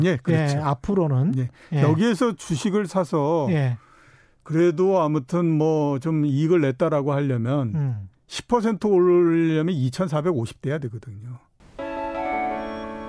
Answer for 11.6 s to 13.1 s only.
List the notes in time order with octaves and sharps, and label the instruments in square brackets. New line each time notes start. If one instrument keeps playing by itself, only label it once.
[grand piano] C#4 E4 [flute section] A5
[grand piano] C#4 E4
[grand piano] C#4 E4 [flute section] F#5
[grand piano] D4
A3 C#4
[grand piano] A3 C#4 [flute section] C#6
[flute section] C#6